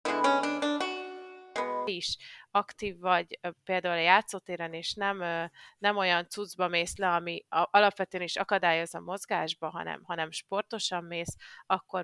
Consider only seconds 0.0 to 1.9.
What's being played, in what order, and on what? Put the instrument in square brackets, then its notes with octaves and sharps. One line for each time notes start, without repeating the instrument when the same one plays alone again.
[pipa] D3 G#3 B3 E4
C#4
D4
D4
F#4
B2 G#3 B3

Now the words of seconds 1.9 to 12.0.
is aktív vagy például a játszótéren, és nem, nem olyan cuccba mész le, ami alapvetően is akadályoz a mozgásba, hanem, hanem sportosan mész, akkor